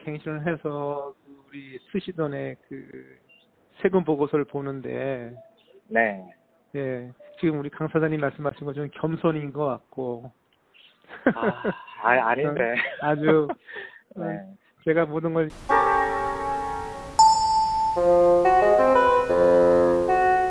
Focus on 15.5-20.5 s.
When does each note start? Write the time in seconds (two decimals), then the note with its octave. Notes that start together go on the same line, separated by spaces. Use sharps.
15.69 C#4 G4 A4 A#4
17.19 A5
17.96 F3
18.45 F#4
18.62 G#3
18.78 C4
18.95 B4
19.29 F2
20.08 F#4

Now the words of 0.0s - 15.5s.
갱신을 해서 그 우리 스시던의 그 세금 보고서를 보는데 네. 예, 지금 우리 강 사장님 말씀하신 것처럼 겸손인 것 같고 아, 아 아닌데. 아주 네. 제가 모든 걸